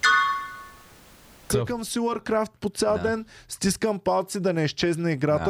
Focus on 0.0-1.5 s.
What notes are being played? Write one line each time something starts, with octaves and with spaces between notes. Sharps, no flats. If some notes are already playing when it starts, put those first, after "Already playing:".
C#6 D#6 F#6 A6 C7